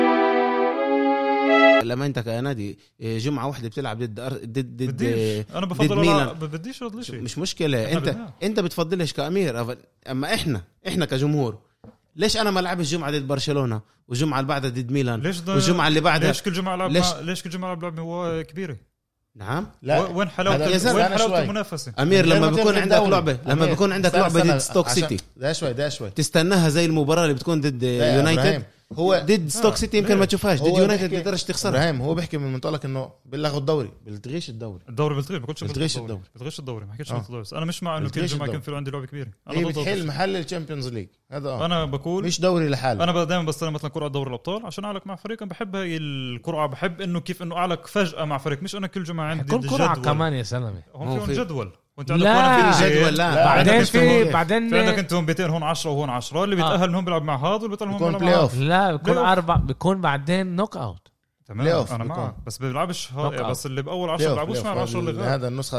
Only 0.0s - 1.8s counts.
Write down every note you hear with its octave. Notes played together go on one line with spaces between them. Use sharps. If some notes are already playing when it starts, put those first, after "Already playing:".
Already playing: B3 E4 G4
C#4 G#4
E5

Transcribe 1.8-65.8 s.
لما أنت كنادي إيه، جمعة واحدة بتلعب ضد أر- ضد ضد أنا بفضل. ألعب- بديش هذا الشيء مش مشكلة. أنت بدنا. أنت بتفضلش كأمير. أما إحنا إحنا كجمهور ليش أنا ما العبش جمعة ضد برشلونة والجمعه اللي بعدها ضد ميلان ليش والجمعة اللي بعدها؟ ليش كل جمعة العب ليش؟ مع ليش كل جمعة العب لعبه هو كبيرة؟ نعم؟ لا وين حلاوة وين حلاوة. المنافسة؟ أمير لما ما بيكون عندك. لعبة لما بيكون عندك لعبة ضد ستوك سيتي ده شوي ده شوي. تستناها زي المباراة اللي بتكون ضد يونايتد هو ضد ستوك آه، سيتي يمكن؟ ما تشوفهاش. ضد يونايتد بتقدرش تخسرها. إبراهيم هو بيحكي من منطلق إنه بيلغوا الدوري بيلتغيش الدوري. الدوري بتغير ما كنتش بتغيش الدوري. بتغيش الدوري ما حكيتش آه. الدوري. أنا مش مع إنه كل جمعه. يكون في عندي لعبة كبيرة. هي أنا هذا بتحل. محل ال Champions League. هذا آه. أنا بقول مش دوري لحاله. أنا دائما بستلم مثلا كرة على دوري الأبطال عشان أعلق مع فريق. أنا بحب هاي القرعه بحب إنه كيف إنه أعلق فجأة مع فريق. مش أنا كل جمعه عندي كل قرعه. كمان يا زلمه هون هو في في- جدول. وانت لا. عندك هون في جدول لا, لا، بعدين في بعدين في عندك انت هون 200 هون 10 وهون 10 اللي آه. بيتأهل منهم بيلعب مع هذا واللي بيتأهل منهم بيكون بيلعب بلاي مع اوف لا بيكون. أربع بيكون بعدين نوك اوت تمام بلاي أوف أنا. معك بس بيلعبش. بس اللي بأول 10 بلاي أوف، بيلعبوش مع أوف. 10 اللي غير هذا النسخة